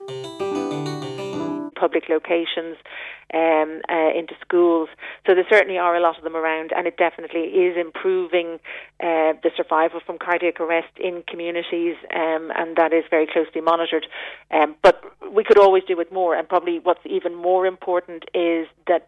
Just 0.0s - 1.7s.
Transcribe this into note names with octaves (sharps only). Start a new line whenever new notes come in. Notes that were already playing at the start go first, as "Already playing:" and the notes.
Already playing: G4
C3
E4
G3 G4
D4
B3 E4
D3
F#4
C3
G3
E2 D4
E4
D4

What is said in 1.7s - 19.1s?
public locations, um, uh, into schools. So there certainly are a lot of them around and it definitely is improving uh, the survival from cardiac arrest in communities um, and that is very closely monitored. Um, but we could always do with more and probably what's even more important is that